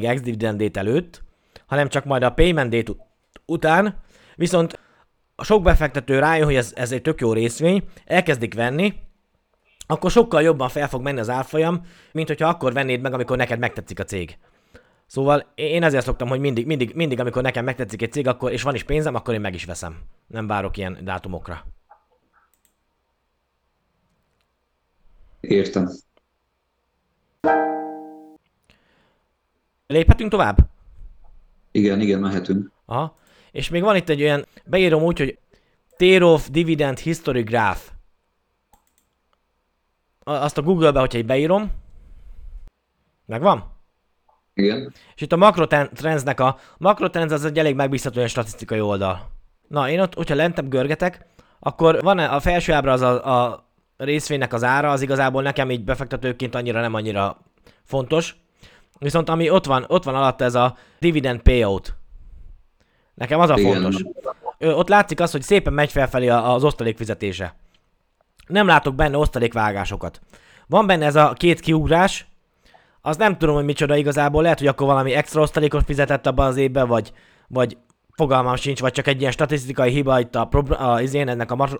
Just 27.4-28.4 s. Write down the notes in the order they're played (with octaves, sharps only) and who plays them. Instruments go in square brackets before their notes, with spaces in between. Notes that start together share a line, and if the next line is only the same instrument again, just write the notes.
[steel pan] D#4 A#4 E5 G5 G#5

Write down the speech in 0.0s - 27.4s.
ex dividend előtt, hanem csak majd a payment date után, viszont a sok befektető rájön, hogy ez, ez egy tök jó részvény, elkezdik venni, akkor sokkal jobban fel fog menni az árfolyam, mint hogyha akkor vennéd meg, amikor neked megtetszik a cég. Szóval én ezért szoktam, hogy mindig, mindig, mindig amikor nekem megtetszik egy cég, akkor, és van is pénzem, akkor én meg is veszem. Nem várok ilyen dátumokra. Értem.